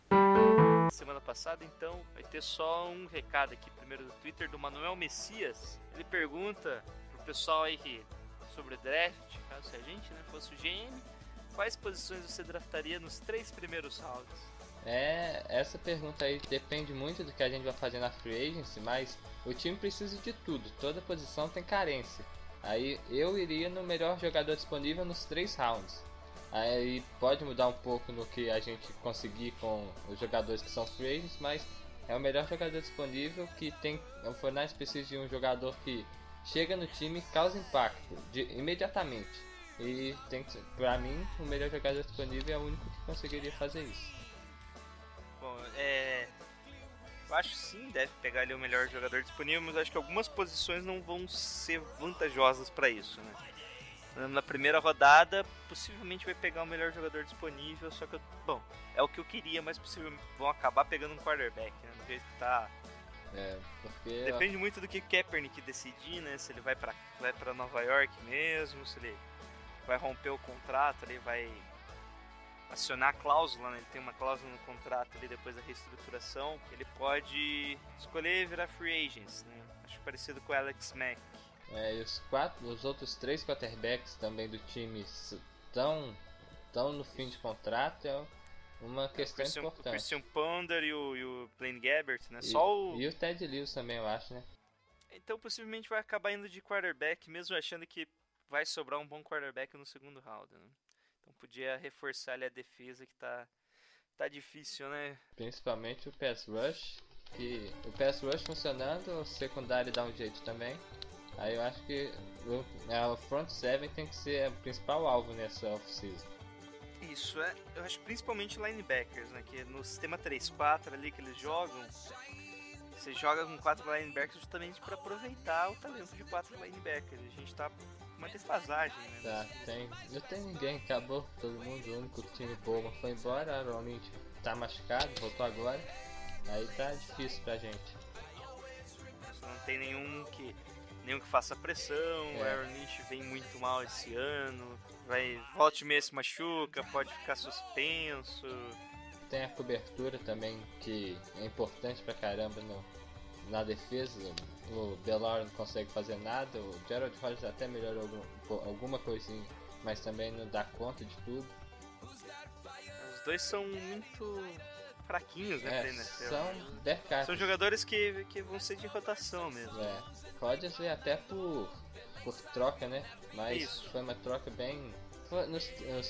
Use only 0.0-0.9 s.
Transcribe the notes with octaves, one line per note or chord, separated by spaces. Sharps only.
G3
A3
E3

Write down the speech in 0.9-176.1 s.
semana passada, então vai ter só um recado aqui primeiro do Twitter do Manuel Messias. Ele pergunta pro pessoal aí que sobre draft, caso se a gente né, fosse o GM, quais posições você draftaria nos três primeiros rounds? É, essa pergunta aí depende muito do que a gente vai fazer na free agency, mas o time precisa de tudo, toda posição tem carência. Aí eu iria no melhor jogador disponível nos três rounds. Aí pode mudar um pouco no que a gente conseguir com os jogadores que são free agents, mas é o melhor jogador disponível que tem. O Fortnite precisa de um jogador que chega no time causa impacto de, imediatamente. E tem que, pra mim, o melhor jogador disponível é o único que conseguiria fazer isso. Bom, é. Eu acho sim, deve pegar ali o melhor jogador disponível, mas acho que algumas posições não vão ser vantajosas para isso, né? Na primeira rodada, possivelmente vai pegar o melhor jogador disponível, só que, eu, bom, é o que eu queria, mas possivelmente vão acabar pegando um quarterback, né? Do jeito que tá. É, porque. Depende muito do que Kaepernick decidir, né? Se ele vai pra, vai pra Nova York mesmo, se ele vai romper o contrato, ele vai acionar a cláusula, né? ele tem uma cláusula no contrato ali depois da reestruturação, ele pode escolher virar free agents, né? Acho parecido com o Alex Mack. É, e os quatro, os outros três quarterbacks também do time estão estão no fim de contrato, é uma questão o Christian, importante. O Christian Ponder e o, e o Blaine Gabbert, né? E, Só o... e o Ted Lewis também, eu acho, né? Então possivelmente vai acabar indo de quarterback, mesmo achando que vai sobrar um bom quarterback no segundo round, né? Então podia reforçar ali a defesa que tá, tá difícil, né? Principalmente o pass rush, que o pass rush funcionando, o secundário dá um jeito também. Aí eu acho que o, front seven tem que ser o principal alvo nessa off-season. Isso, é, eu acho que principalmente linebackers, né? Que no sistema 3-4 ali que eles jogam, você joga com quatro linebackers justamente para aproveitar o talento de quatro linebackers. A gente tá uma defasagem, né? Tá, tem. Não tem ninguém, acabou todo mundo, o único time bom foi embora, Aaron Lynch tá machucado, voltou agora. Aí tá difícil pra gente. Não tem nenhum que nenhum que faça pressão, É. o Aaron Lynch vem muito mal esse ano, vai volte meio se machuca, pode ficar suspenso. Tem a cobertura também, que é importante pra caramba no, na defesa. O Bellar não consegue fazer nada, o Gerald Rogers até melhorou algum, alguma coisinha, mas também não dá conta de tudo. Os dois são muito fraquinhos, né, É, NFL. são. São jogadores que, que vão ser de rotação mesmo. É, Rodgers veio até por, por troca, né? Mas Isso. foi uma troca bem. foi- nos, os